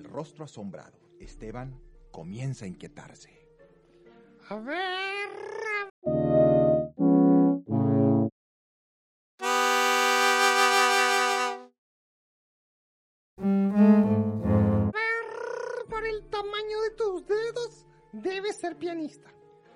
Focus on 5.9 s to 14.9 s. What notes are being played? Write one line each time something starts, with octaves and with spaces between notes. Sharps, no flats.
D#2 C#3 D4 F4 D#5
F3 G#3 B3 C#4
A2 C#3
B3 G4
G3
G#3 A3
G#2
F2 G#2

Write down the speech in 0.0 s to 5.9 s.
rostro asombrado. Esteban comienza a inquietarse. A ver, a